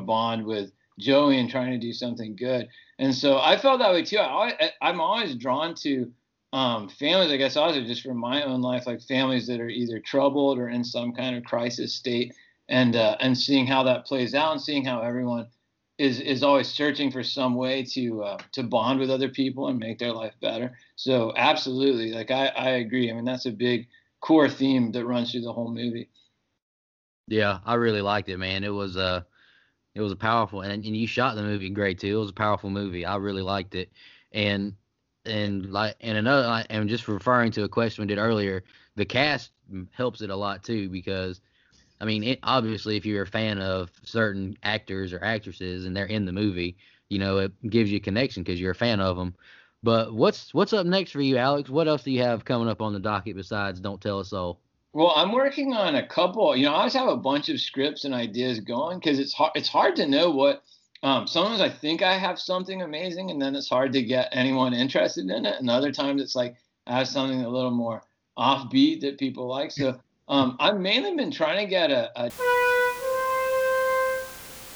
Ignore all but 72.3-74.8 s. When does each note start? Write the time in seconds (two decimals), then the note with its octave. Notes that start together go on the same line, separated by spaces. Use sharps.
72.41 B4
73.02 C5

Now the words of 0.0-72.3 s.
bond with Joey and trying to do something good. And so I felt that way too. I, I'm always drawn to um, families, I guess, also just from my own life, like families that are either troubled or in some kind of crisis state, and uh, and seeing how that plays out, and seeing how everyone is is always searching for some way to uh, to bond with other people and make their life better. So absolutely, like I, I agree. I mean, that's a big core theme that runs through the whole movie. Yeah, I really liked it, man. It was uh it was a powerful and, and you shot the movie great too. It was a powerful movie. I really liked it. And and like and another and just referring to a question we did earlier, the cast helps it a lot too because I mean, it, obviously if you're a fan of certain actors or actresses and they're in the movie, you know, it gives you a connection because you're a fan of them. But what's what's up next for you, Alex? What else do you have coming up on the docket besides Don't Tell a Soul? Well, I'm working on a couple. You know, I always have a bunch of scripts and ideas going because it's hard. It's hard to know what. Um, sometimes I think I have something amazing, and then it's hard to get anyone interested in it. And other times it's like I have something a little more offbeat that people like. So um, I've mainly been trying to get a, a